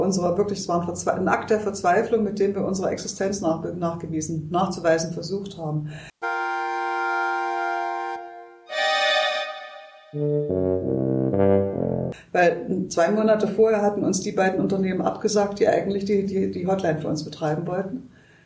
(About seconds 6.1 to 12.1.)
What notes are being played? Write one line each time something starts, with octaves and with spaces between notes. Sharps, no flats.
F4 A#4 F5 G5
D5 D#5 F#5 G5 D#6 A6
D3
F#2
C2
G2
F1